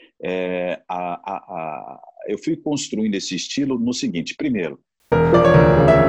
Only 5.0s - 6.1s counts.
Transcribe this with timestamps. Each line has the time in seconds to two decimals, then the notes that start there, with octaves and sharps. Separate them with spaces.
5.12 E1 A#4
5.32 F3 D5
5.45 C#5
5.54 D2 A#4
5.76 C#3
5.88 E5